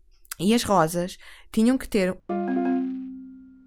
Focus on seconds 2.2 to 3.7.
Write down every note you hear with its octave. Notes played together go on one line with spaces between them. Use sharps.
G3 F4
C4
F4
C4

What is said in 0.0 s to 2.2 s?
e as rosas tinham que ter